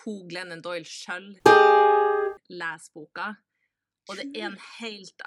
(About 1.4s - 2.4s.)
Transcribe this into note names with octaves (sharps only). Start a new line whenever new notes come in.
G4 G#4 D#5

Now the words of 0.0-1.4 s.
hun, Glennon Doyle sjøl